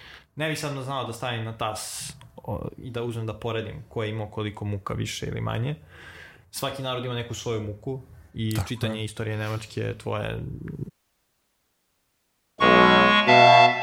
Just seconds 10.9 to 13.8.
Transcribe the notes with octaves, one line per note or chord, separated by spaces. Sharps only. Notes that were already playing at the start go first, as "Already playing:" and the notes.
B1 G#3 C#6
B2 E5 F5 A5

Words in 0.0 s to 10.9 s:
Ne bih sad znao da stavim na tas o, i da uzmem da poredim ko je imao koliko muka više ili manje. Svaki narod ima neku svoju muku i Tako čitanje istorije Nemačke tvoje